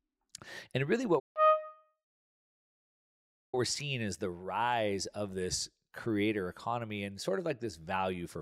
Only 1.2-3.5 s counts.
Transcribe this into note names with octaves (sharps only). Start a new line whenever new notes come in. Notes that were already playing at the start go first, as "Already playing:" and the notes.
D#5